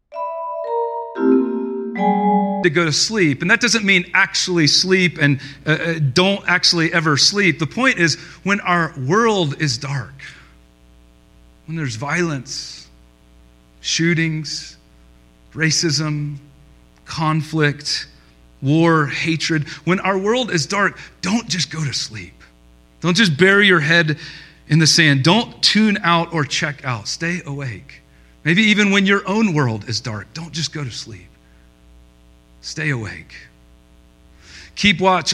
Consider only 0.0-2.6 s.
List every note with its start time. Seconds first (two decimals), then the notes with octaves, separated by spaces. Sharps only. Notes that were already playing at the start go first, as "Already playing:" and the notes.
0.12 D5 E5 B5
0.64 A#4 A#5
1.15 A3 C4 E4 F4 G4
1.32 A#3
1.96 F#3 G3 G#4 D5 G5 G#5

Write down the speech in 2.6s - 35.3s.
to go to sleep. And that doesn't mean actually sleep and uh, uh don't actually ever sleep. The point is when our world is dark when there's violence, shootings, racism, conflict, war, hatred, when our world is dark, don't just go to sleep. Don't just bury your head in the sand. Don't tune out or check out. Stay awake. Maybe even when your own world is dark, don't just go to sleep. Stay awake. Keep watch